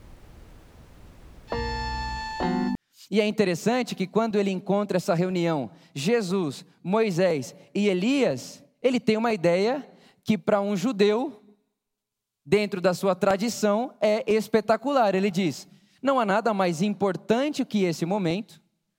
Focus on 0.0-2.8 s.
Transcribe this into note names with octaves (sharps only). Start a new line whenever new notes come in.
F#1 B1 A#3 A5
F3 G3 B3 C#4 D4 F#4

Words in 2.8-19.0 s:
E é interessante que quando ele encontra essa reunião, Jesus, Moisés e Elias, ele tem uma ideia que para um judeu dentro da sua tradição, é espetacular. Ele diz: não há nada mais importante que esse momento,